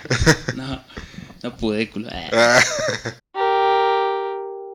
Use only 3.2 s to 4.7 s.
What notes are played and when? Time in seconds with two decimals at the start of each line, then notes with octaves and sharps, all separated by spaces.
3.36 G4 A#4